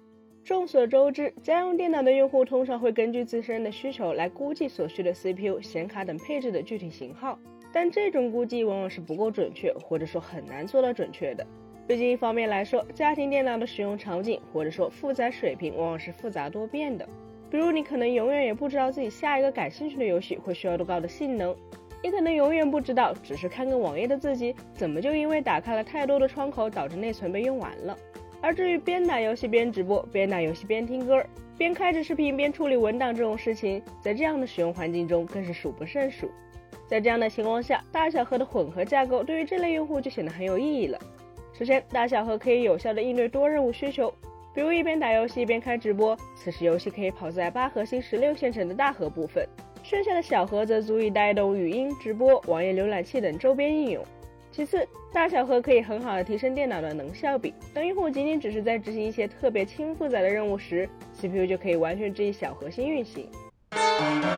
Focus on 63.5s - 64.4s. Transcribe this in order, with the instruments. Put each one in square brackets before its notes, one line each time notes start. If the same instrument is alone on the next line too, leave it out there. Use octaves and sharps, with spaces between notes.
[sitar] G#3 A4
D3
F2